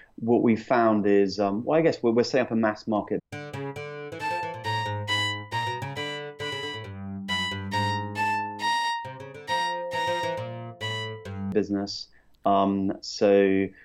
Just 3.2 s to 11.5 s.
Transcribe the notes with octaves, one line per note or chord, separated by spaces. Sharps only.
D3
C#3
D3
E3
D#3 A5
F3
E3
A#2
A2 A#5
G#2
G#2 B5
A#2 A#5
B2
C#3
D3 B5
D3 B5
C#3
D3
A2
G2
F#2 B5
G2
G#2 A#5
A5
A#5
C3
C#3
D3
F3 A#5
E3 A#5
F3
E3
A#2
A2 B5
G2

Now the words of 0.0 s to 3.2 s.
what we found is, um, well, I guess we're, we're setting up a mass market